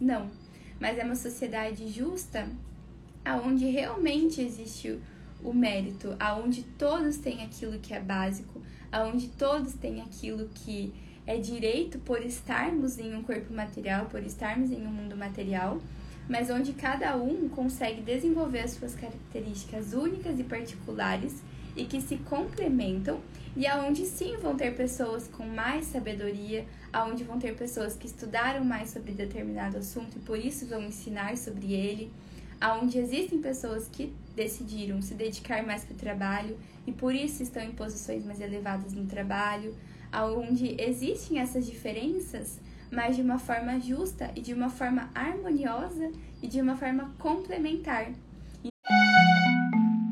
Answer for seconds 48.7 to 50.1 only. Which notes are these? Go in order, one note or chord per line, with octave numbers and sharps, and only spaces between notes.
G#3 F#5
F3
B3
A3